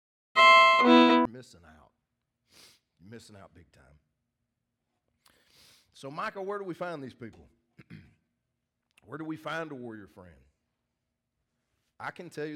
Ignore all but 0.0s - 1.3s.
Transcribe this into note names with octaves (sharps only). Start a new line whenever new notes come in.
E5 C6
B3 E4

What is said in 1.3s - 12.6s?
missing out. You're missing out big time. So, Michael, where do we find these people? where do we find a warrior friend? I can tell you